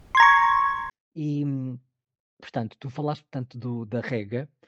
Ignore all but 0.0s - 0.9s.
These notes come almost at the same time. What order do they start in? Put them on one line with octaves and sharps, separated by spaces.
C6 G#6 A#5 C#6